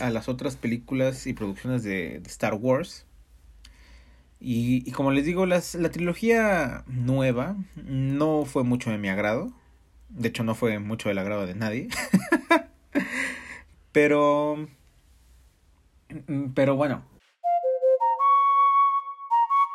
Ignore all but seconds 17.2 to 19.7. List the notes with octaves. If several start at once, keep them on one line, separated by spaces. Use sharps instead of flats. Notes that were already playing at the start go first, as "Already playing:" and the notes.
F5
C5
C5
A#5
C#6
A#5
C#6